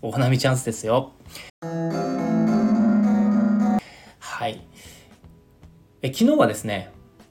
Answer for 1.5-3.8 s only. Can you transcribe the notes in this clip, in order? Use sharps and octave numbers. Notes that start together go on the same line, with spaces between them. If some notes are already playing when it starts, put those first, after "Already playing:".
E3
G3 C4 F4
E3 A3
G3 G#3 C4 F4
A#2 G#3
F#3 B3
A#2
F#3 B3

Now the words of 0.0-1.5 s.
お花見チャンスですよ。